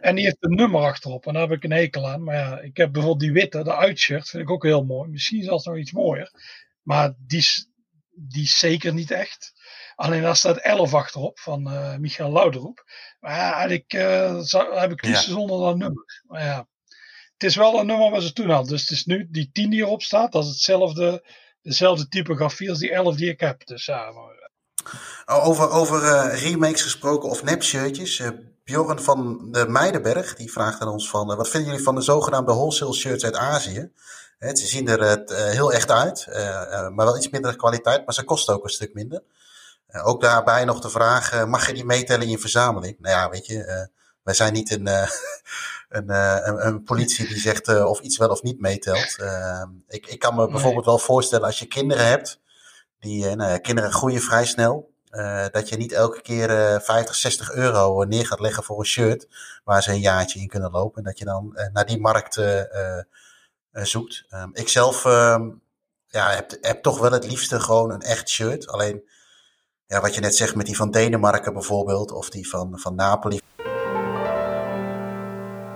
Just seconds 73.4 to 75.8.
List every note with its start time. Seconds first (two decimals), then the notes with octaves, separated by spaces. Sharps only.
73.59 A#4
73.65 A#2 C5
73.75 A#4
73.85 G3 A#4
73.95 A4
74.05 A#2 A#4
74.16 D5
74.25 G3 E5
74.35 E5
74.45 A#2
74.67 G3